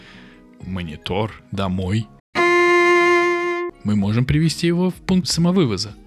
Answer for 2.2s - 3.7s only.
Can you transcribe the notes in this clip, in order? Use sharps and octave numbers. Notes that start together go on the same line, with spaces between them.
F4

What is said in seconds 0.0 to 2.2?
Монитор домой?